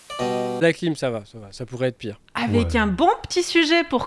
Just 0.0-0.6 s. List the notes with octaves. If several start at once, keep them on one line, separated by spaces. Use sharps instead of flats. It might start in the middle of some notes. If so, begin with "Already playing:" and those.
D5
B2 G3 D#5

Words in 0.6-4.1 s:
la clim, ça va, ça va, ça pourrait être pire. Avec Ouais. un bon petit sujet pour